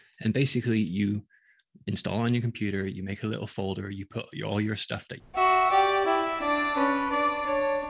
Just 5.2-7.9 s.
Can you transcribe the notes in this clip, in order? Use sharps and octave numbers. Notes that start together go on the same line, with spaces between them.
F#4 E5
G4 D5
E4 E5
D4 D5
C#4 B4
D4 D5
D4 C#5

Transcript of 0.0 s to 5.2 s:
And basically you install on your computer, you make a little folder, you put all your stuff that